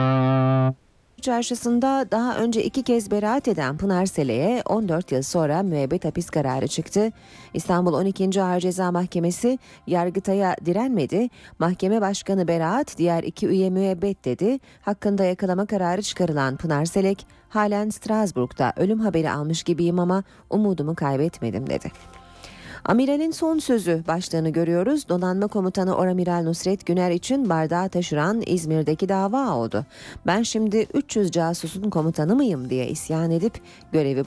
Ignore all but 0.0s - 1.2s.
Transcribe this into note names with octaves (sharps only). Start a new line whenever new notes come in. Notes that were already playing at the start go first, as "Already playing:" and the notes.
Already playing: C3